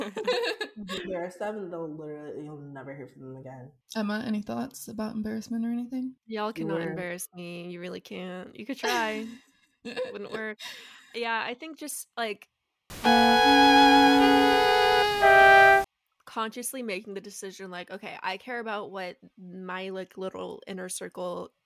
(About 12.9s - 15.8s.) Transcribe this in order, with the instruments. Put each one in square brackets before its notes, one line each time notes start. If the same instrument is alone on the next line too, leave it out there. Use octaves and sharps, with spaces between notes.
[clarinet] A#3 [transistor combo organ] A4 B4 F#5 [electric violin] G#5
[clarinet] C#4
[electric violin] G#4
[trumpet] G4 [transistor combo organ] D#5 G5 [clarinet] E5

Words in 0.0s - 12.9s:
embarrass them, and they'll literally you'll never hear from them again. emma any thoughts about embarrassment or anything Y'all cannot Where- embarrass me. You really can't. You could try. Wouldn't work. Yeah, I think just like